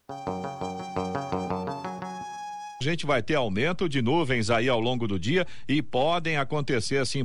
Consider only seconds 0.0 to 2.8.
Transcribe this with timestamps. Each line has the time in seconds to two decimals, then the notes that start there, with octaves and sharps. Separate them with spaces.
0.09 C#3 G5
0.27 F#2
0.44 C#3
0.61 F#2
0.79 F#3
0.96 F#2
1.15 C#3
1.32 F#2
1.50 F#2 A5
1.67 C#3 A5
1.85 F#3 G#5
2.02 F#3 G#5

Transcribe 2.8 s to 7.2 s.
gente vai ter aumento de nuvens aí ao longo do dia e podem acontecer assim